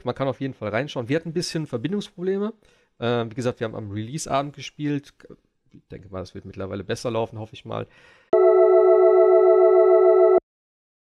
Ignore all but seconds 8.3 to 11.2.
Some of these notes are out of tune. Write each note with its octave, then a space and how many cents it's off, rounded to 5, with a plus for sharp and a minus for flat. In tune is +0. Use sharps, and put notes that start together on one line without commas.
F#4 +0 A4 -40 E5 +0